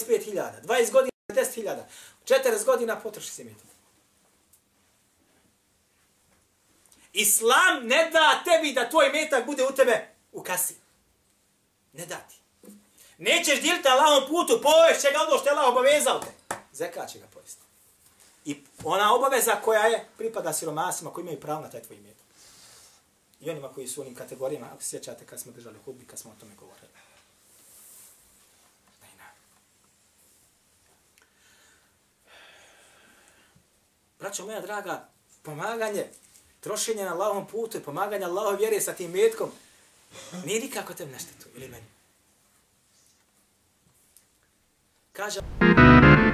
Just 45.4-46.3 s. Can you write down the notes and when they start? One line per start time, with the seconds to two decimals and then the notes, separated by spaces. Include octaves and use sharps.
45.61 F3 G#3 A#3
45.77 D2 B2 B3 D#4 F#4 E5
46.02 D2 D3 G#3 F4 C5
46.17 A3